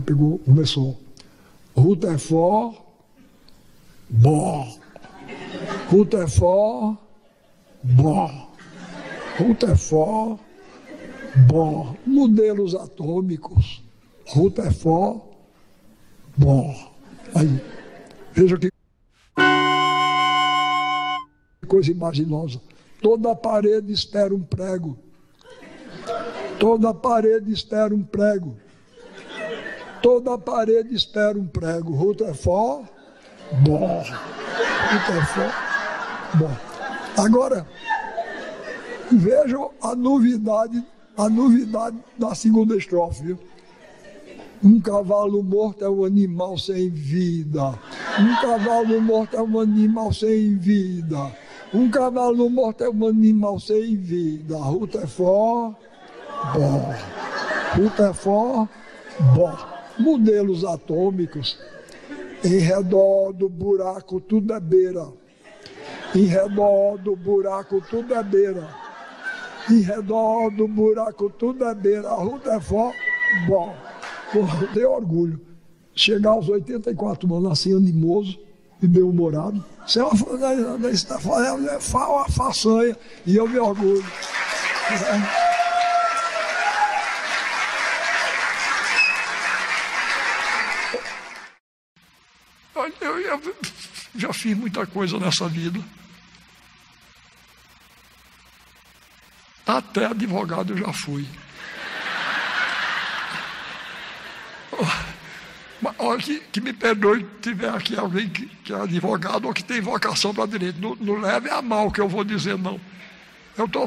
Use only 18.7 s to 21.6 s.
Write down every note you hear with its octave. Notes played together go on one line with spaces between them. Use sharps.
D3 F#4 F#5 C6 F#6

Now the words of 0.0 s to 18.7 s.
pegou, começou. Rutherford, Bohr. Rutherford, Bohr. Rutherford, Bohr. Modelos atômicos, Rutherford, Bohr. Aí, veja que